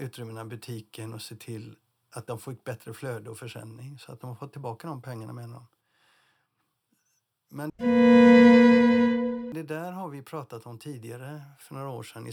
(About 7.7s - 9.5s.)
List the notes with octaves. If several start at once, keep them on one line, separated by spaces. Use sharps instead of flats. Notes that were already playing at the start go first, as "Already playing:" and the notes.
A#3 B4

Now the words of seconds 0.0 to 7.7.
utrymmena i butiken och se till att de fick bättre flöde och försäljning. Så att de har fått tillbaka de pengarna menar de. Men